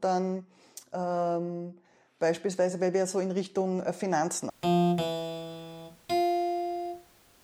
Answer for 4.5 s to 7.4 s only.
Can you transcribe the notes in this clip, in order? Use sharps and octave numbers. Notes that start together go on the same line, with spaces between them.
F3
E3
F4